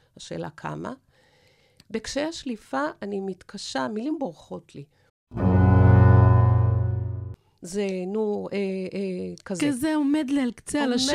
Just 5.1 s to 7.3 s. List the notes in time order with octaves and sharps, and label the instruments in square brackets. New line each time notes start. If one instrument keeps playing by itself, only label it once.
[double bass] A#1 F#2